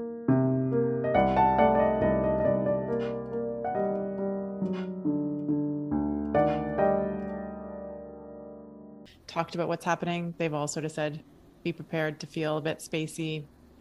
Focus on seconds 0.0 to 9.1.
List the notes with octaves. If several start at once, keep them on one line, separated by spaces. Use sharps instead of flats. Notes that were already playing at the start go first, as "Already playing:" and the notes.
Already playing: A#3
C3
A#3
D#5
C2 D5 F#5
F#5 A5
A3 D5 F#5
D5
D#5
C2 D#5
D#5
D#5
C2 D5
D5
A#3
A#3
F#5
G3 D#5
G3
F#3
D3
D3
D2
D#3 D5 F#5
G3 D#5 G5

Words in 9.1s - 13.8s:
talked about what's happening, they've all sort of said, be prepared to feel a bit spacey.